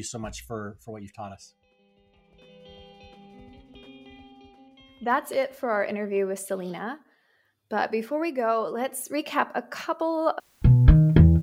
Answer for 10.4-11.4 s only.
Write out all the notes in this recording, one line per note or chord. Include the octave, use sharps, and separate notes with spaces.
B2
D#3
E2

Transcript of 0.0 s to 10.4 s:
so much for for what you've taught us. That's it for our interview with selena. But before we go let's recap a couple